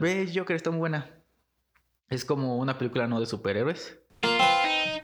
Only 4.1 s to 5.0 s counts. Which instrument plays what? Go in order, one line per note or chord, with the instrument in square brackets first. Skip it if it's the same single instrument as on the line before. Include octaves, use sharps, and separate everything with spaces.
[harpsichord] A#3 [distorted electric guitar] F4
[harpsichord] C4 B4
[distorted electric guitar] D#4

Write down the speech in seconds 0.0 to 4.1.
¿Ves? Joker está muy buena. Es como una película no de superhéroes.